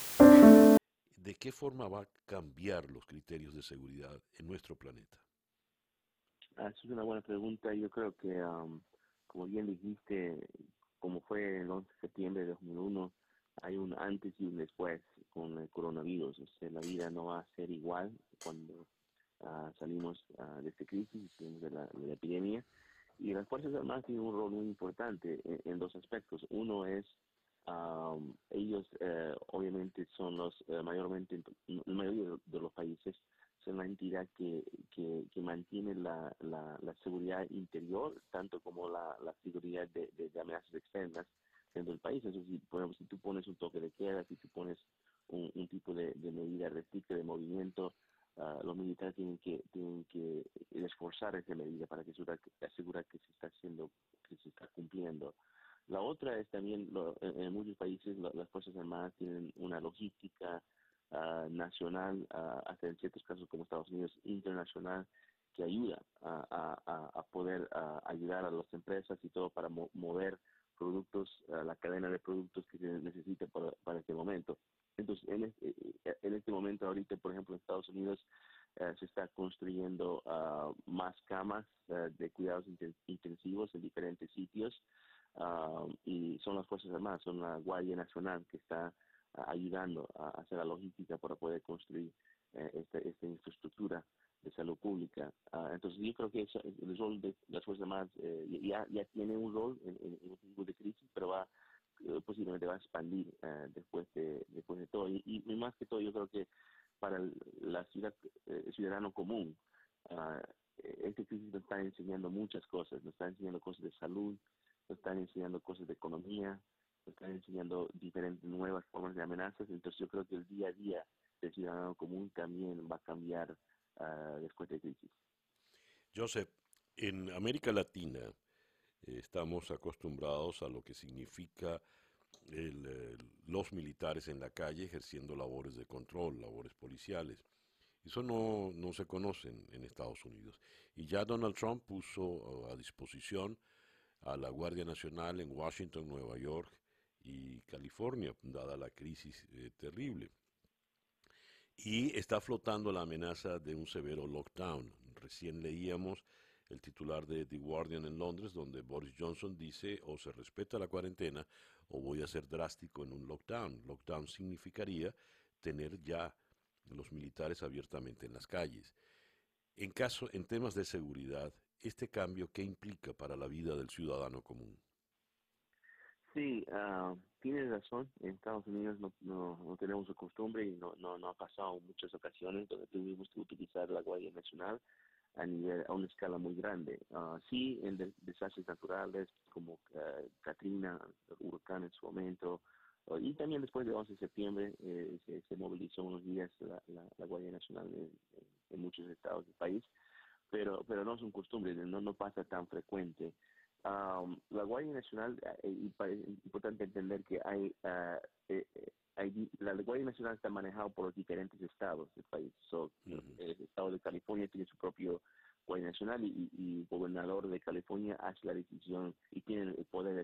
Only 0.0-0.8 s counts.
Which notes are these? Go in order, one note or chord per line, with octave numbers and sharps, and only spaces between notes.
C4 D4
A3